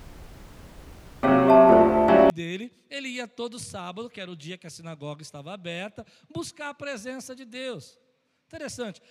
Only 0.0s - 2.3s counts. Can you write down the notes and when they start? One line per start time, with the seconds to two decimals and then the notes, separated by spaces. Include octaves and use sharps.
1.23 C3 F#3 G#4 C#5 F5
1.47 G4 E5 A5
1.69 D2 E4 F4 A4 C5
2.08 F#3 G3 C#4 E4 F5 G#5